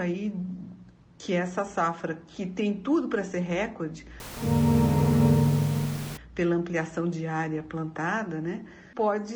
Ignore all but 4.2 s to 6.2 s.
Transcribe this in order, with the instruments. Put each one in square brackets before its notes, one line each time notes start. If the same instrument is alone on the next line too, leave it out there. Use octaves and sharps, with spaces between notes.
[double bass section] E2 G#2 D3 A#3